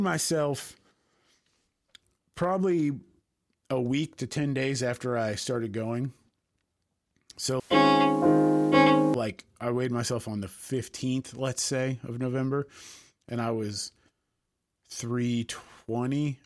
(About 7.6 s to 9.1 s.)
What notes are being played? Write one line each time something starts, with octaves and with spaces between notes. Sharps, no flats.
D#3 G#3 C4 C#4 F4
D#3 G#3 C4 F4
D#3 G#3 C4 C#4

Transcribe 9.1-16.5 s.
like I weighed myself on the fifteenth, let's say, of November, and I was three twenty,